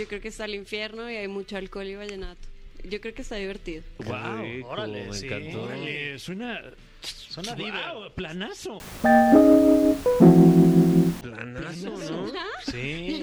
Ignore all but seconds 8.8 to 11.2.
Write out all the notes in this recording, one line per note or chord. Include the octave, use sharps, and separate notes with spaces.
A#3 D#5 G5 A6
C#4 D#4 G#4 D#5
B4
E3 F3 A3 C4 E4 F#4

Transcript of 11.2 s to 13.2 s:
Planazo, ¿no? Sí.